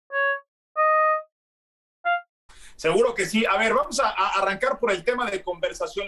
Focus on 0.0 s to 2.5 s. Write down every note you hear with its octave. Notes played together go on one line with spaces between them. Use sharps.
C#5
D#5
F5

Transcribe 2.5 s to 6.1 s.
Seguro que sí. A ver, vamos a, arrancar por el tema de conversación.